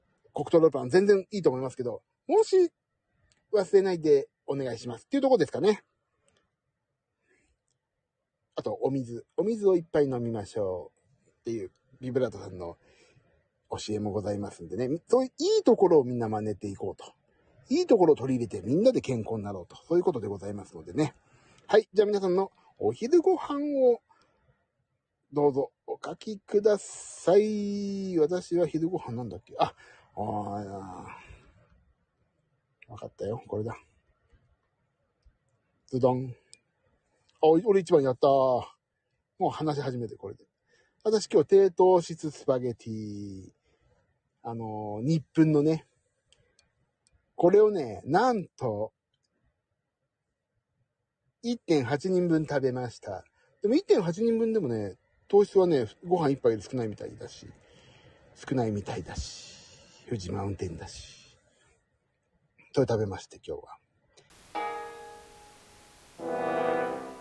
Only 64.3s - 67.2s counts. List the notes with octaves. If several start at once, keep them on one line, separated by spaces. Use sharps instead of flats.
G#3 A#3 G#4
C2 A#2 E3 B3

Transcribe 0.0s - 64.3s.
黒糖ローパン全然いいと思いますけど、もし忘れないでお願いしますっていうとこですかね。あと、お水。お水をいっぱい飲みましょうっていうビブラートさんの教えもございますんでね。そういういいところをみんな真似ていこうと。いいところを取り入れてみんなで健康になろうと。そういうことでございますのでね。はい。じゃあ皆さんのお昼ご飯をどうぞお書きください。私は昼ご飯なんだっけ？あ、ああ、わかったよ。これだ。ズドン。あ、俺一番やったもう話し始めて、これで。私今日低糖質スパゲティ。あのー、日分のね、これをね、なんと、1.8人分食べました。でも1.8人分でもね、糖質はね、ご飯一杯より少ないみたいだし、少ないみたいだし、富士マウンテンだし。それ食べまして、今日は。